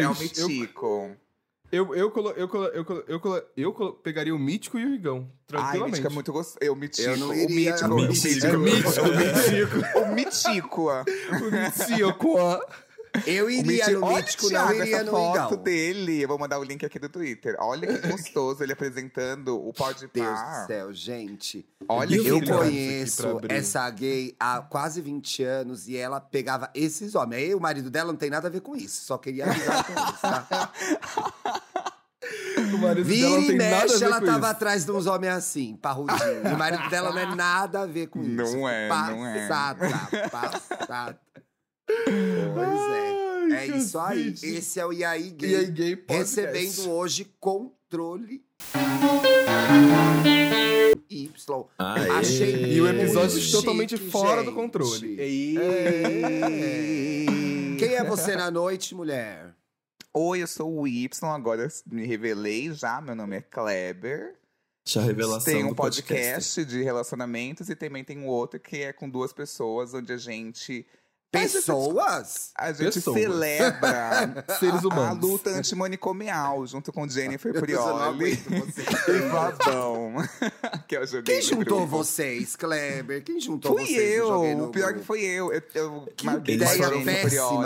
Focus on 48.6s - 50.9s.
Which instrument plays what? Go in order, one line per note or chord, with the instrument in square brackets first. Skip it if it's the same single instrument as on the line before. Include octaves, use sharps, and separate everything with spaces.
[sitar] C3
C#4
C5
A2
C#3
D#2
D4
A3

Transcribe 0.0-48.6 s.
É o eu, Mitico. eu, eu, colo- eu, colo- eu, colo- eu, colo- eu colo- pegaria o Mítico e o Igão. Ai, o Tranquilamente. Mítico é muito gostoso. Eu, Mitico. Eu não o iria- Mítico. o o Mítico. Mítico. É o Mítico, o Mítico. O Mitico. O Mítico. Eu iria Mítico- no Mítico, não iria essa no foto Igão. dele. Eu vou mandar o link aqui do Twitter. Olha que gostoso ele apresentando o Pode Deus do céu, gente. Olha que Eu aqui conheço essa gay há quase 20 anos e ela pegava esses homens. Aí o marido dela não tem nada a ver com isso, só queria avisar com isso, tá? O marido Vira dela não e tem nada a mexe, ver ela com tava isso. atrás de uns homens assim, parrudinho. E o marido dela não é nada a ver com isso. Não é, não é. Passada, passada. Pois é. Ai, é isso aí. Esse é o aí Gay. Aí, gay podcast. recebendo hoje controle